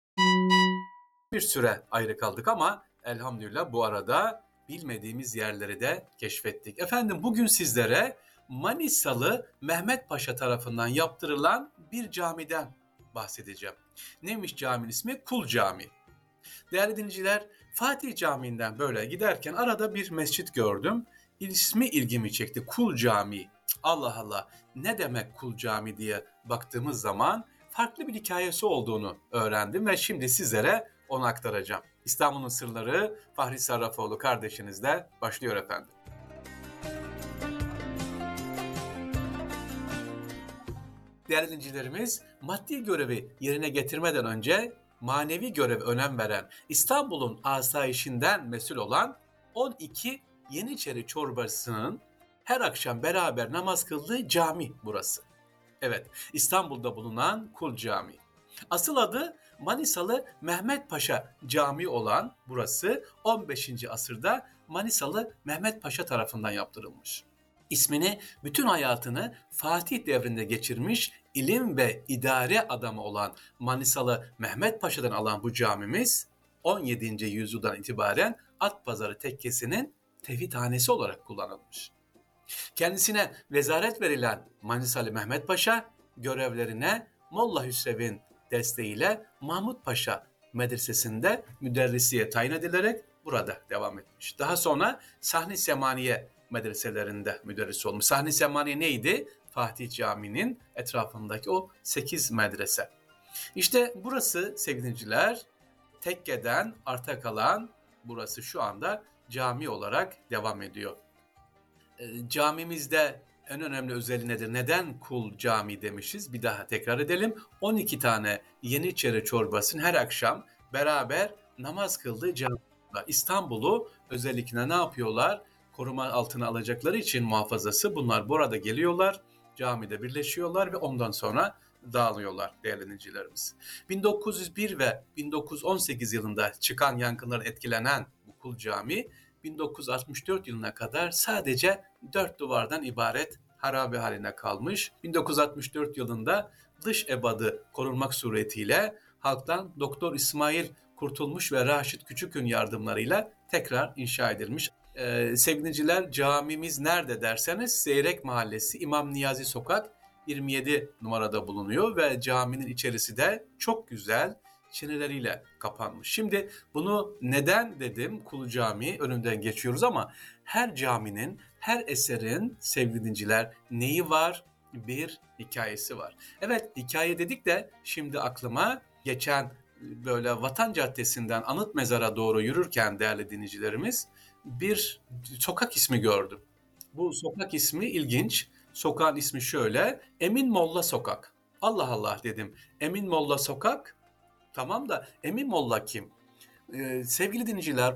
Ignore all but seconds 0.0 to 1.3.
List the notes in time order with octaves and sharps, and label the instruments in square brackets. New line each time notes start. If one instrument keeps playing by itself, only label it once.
[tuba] F#3 [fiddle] B5
[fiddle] B5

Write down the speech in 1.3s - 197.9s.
bir süre ayrı kaldık ama elhamdülillah bu arada bilmediğimiz yerleri de keşfettik. Efendim bugün sizlere Manisalı Mehmet Paşa tarafından yaptırılan bir camiden bahsedeceğim. Neymiş caminin ismi? Kul Camii. Değerli dinleyiciler, Fatih Camii'nden böyle giderken arada bir mescit gördüm. İsmi ilgimi çekti. Kul Camii. Allah Allah ne demek Kul Cami diye baktığımız zaman farklı bir hikayesi olduğunu öğrendim ve şimdi sizlere onu aktaracağım. İstanbul'un Sırları Fahri Sarrafoğlu kardeşinizle başlıyor efendim. Değerli dinleyicilerimiz, maddi görevi yerine getirmeden önce manevi görev önem veren İstanbul'un asayişinden mesul olan 12 Yeniçeri çorbasının her akşam beraber namaz kıldığı cami burası. Evet, İstanbul'da bulunan Kul Camii. Asıl adı Manisalı Mehmet Paşa Camii olan burası 15. asırda Manisalı Mehmet Paşa tarafından yaptırılmış. İsmini bütün hayatını Fatih devrinde geçirmiş ilim ve idare adamı olan Manisalı Mehmet Paşa'dan alan bu camimiz 17. yüzyıldan itibaren At Pazarı tekkesinin tevhidhanesi olarak kullanılmış. Kendisine vezaret verilen Manisalı Mehmet Paşa görevlerine Molla Hüsrev'in desteğiyle Mahmut Paşa medresesinde müderrisiye tayin edilerek burada devam etmiş. Daha sonra Sahni Semaniye medreselerinde müderris olmuş. Sahni Semaniye neydi? Fatih Camii'nin etrafındaki o 8 medrese. İşte burası sevgiliciler tekkeden arta kalan burası şu anda cami olarak devam ediyor. E, camimizde en önemli özelliği nedir? Neden kul cami demişiz? Bir daha tekrar edelim. 12 tane Yeniçeri çorbasının her akşam beraber namaz kıldığı cami. İstanbul'u özellikle ne yapıyorlar? Koruma altına alacakları için muhafazası bunlar burada geliyorlar. Camide birleşiyorlar ve ondan sonra dağılıyorlar değerli dinleyicilerimiz. 1901 ve 1918 yılında çıkan yankınların etkilenen bu kul cami 1964 yılına kadar sadece dört duvardan ibaret harabe haline kalmış. 1964 yılında dış ebadı korunmak suretiyle halktan Doktor İsmail Kurtulmuş ve Raşit Küçükün yardımlarıyla tekrar inşa edilmiş. Ee, sevgiliciler camimiz nerede derseniz Zeyrek Mahallesi İmam Niyazi Sokak 27 numarada bulunuyor ve caminin içerisi de çok güzel çeneleriyle kapanmış. Şimdi bunu neden dedim Kulu Camii önünden geçiyoruz ama her caminin, her eserin sevgili dinciler neyi var? Bir hikayesi var. Evet hikaye dedik de şimdi aklıma geçen böyle Vatan Caddesi'nden Anıt Mezar'a doğru yürürken değerli dinleyicilerimiz bir sokak ismi gördüm. Bu sokak ismi ilginç. Sokağın ismi şöyle. Emin Molla Sokak. Allah Allah dedim. Emin Molla Sokak. Tamam da Emin Molla kim? Ee, sevgili dinleyiciler